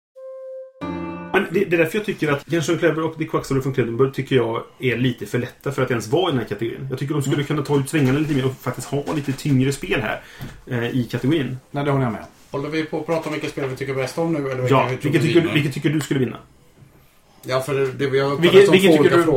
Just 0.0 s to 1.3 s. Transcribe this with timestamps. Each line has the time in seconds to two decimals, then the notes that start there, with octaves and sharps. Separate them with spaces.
0.16 C5
0.81 F2 C#4 D4 E4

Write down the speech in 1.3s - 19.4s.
men det, det är därför jag tycker att Genshin Clever och The Quacksalver från Cleveland tycker jag är lite för lätta för att ens vara i den här kategorin. Jag tycker de skulle kunna ta ut svängarna lite mer och faktiskt ha lite tyngre spel här eh, i kategorin. Nej, det håller jag med. Håller vi på att prata om vilka spel vi tycker bäst om nu? Eller Ja, vi tror vilket tycker, du, vilket tycker du skulle vinna? Ja, för det, det vi har Vilket, som vilket tycker du är frågor.